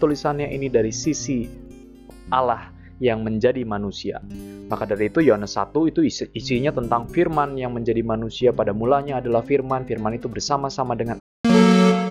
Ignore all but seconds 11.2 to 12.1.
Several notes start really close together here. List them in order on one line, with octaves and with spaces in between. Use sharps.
A#3 F#3 A4